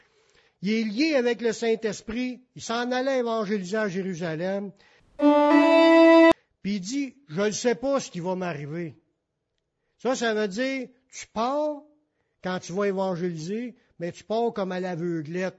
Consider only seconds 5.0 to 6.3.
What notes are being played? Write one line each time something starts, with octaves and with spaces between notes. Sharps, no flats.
D4
E4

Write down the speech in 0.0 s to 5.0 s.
Il est lié avec le Saint-Esprit, il s'en allait évangéliser à Jérusalem,